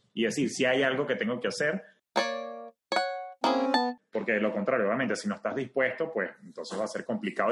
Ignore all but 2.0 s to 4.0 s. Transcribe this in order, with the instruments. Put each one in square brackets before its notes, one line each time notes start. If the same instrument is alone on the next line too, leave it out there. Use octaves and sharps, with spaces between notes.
[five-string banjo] A#3 C#5 D5
C#5 F#5
[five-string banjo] A#3 E4 G#4 [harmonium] C4 C#4
[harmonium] B3 [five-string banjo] A5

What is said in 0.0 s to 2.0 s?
y decir si hay algo que tengo que hacer,